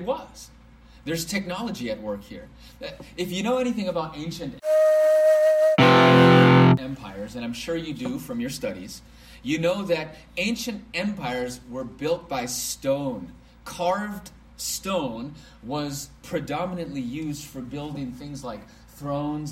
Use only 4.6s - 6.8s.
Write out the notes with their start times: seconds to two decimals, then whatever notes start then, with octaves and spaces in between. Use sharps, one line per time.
4.64 D#5
5.79 C3 F3 B4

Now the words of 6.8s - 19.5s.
empires, and I'm sure you do from your studies, you know that ancient empires were built by stone. Carved stone was predominantly used for building things like thrones